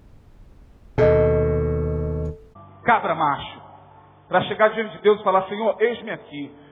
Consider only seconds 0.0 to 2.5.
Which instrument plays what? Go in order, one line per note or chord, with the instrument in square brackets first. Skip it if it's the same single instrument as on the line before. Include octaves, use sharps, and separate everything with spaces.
[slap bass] D#2 B2 [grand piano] A4 D#5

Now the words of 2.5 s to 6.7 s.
cabra macho. Para chegar diante de Deus e falar, Senhor, eis-me aqui.